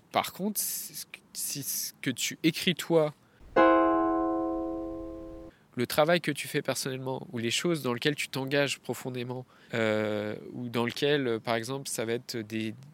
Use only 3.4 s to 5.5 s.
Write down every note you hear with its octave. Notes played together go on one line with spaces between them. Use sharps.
E4 G#4 C5 F#5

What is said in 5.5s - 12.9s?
le travail que tu fais personnellement ou les choses dans lesquelles tu t'engages profondément euh, ou dans lesquelles, euh, par exemple, ça va être des,